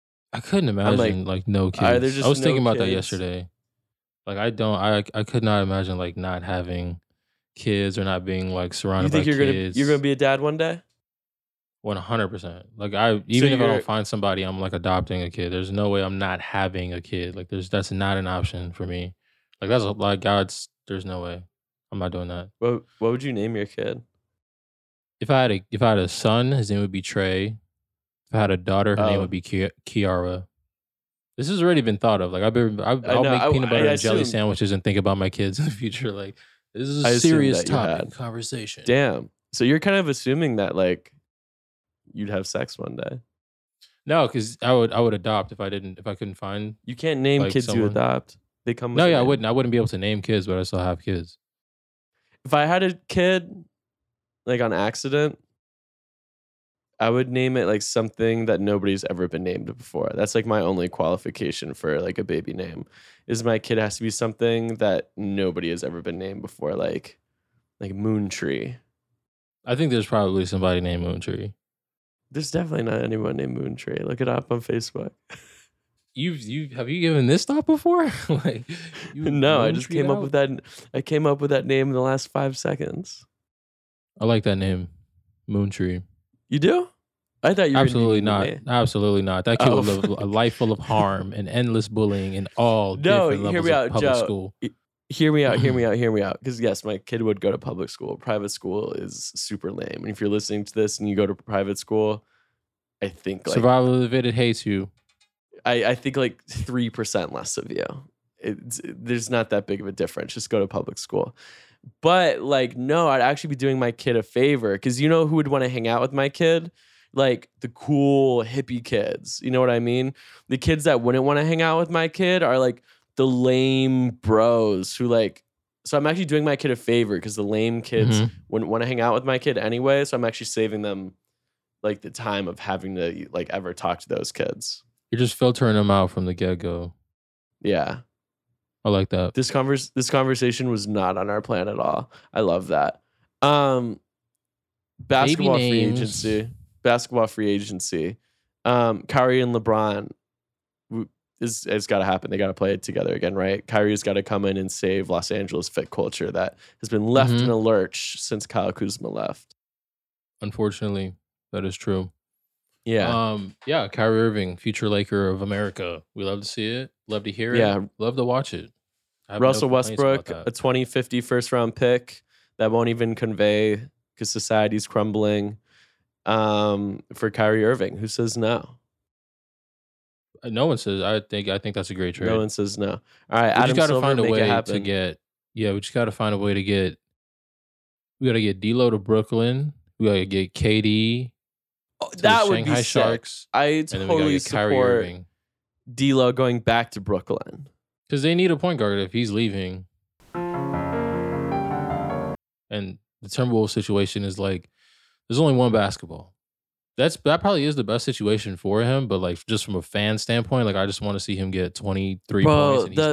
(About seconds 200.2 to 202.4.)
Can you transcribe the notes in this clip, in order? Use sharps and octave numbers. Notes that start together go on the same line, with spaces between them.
F3
C#3
F2
A#3
F3
C#3
G3 G5
D3 F#5
F2 F5
A#3 C#5